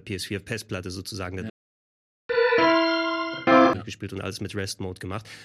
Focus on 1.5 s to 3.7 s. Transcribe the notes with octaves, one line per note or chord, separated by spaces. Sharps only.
A#4 B4 A5
E4 C6 F6
C4 E4 F4 C6 D6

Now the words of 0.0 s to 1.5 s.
PS4-Festplatte sozusagen da Ja.